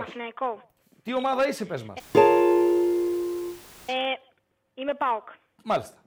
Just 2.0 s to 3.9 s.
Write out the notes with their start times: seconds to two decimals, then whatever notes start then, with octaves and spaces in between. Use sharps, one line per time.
2.15 F4 G#4 A#4 C#5 A5